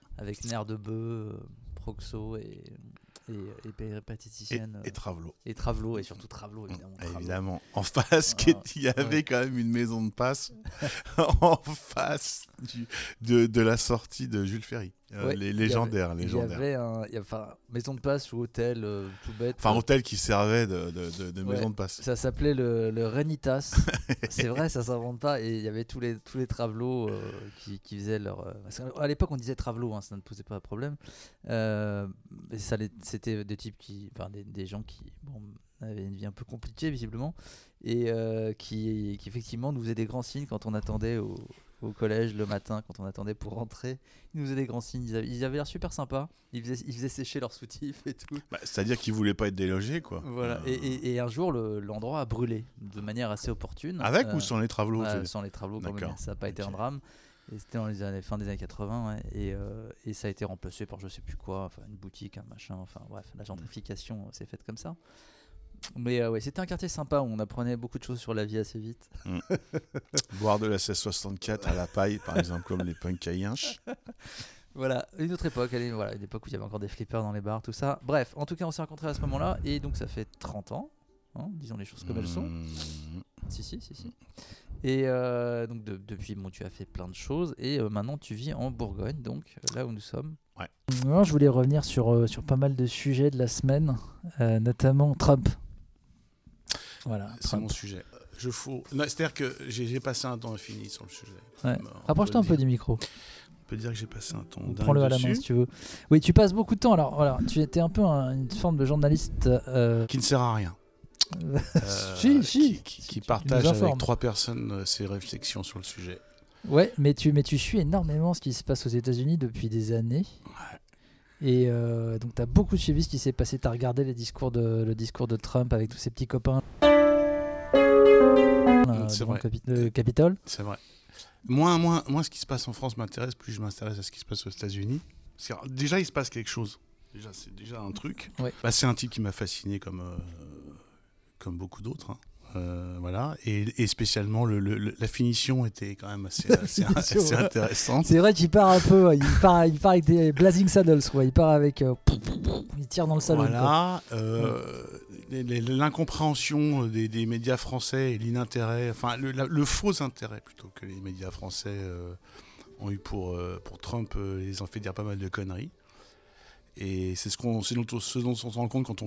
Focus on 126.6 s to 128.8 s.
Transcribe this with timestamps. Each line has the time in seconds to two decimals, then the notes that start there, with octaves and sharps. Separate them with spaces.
126.82 D4 E4
127.74 C#4 G#4
128.05 G#4
128.21 C4
128.36 G4
128.66 B3 G#4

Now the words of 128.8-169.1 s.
là, Mm, devant le Capitole. C'est vrai. Moins, moins, moins ce qui se passe en France m'intéresse, plus je m'intéresse à ce qui se passe aux États-Unis. Déjà, il se passe quelque chose. Déjà, c'est déjà un truc. Ouais. Bah, c'est un type qui m'a fasciné comme, euh, comme beaucoup d'autres. hein. Euh, voilà. Et, et spécialement, le, le- le- la finition était quand même assez, assez, finition, assez ouais. intéressante. C'est vrai qu'il part un peu. ouais, Il part, il part avec des Blazing Saddles. Quoi. Il part avec. euh, il tire dans le salon. Voilà, euh, l'incompréhension des, des médias français et l'inintérêt, enfin le, la- le faux intérêt plutôt que les médias français ont eu pour, pour Trump, les ont fait dire pas mal de conneries. Et c'est ce, qu'on, c'est dont on- ce dont on se rend compte quand on